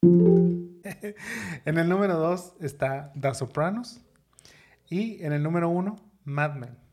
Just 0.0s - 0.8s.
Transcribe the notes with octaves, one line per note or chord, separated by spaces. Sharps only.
F3 F4
A4
G4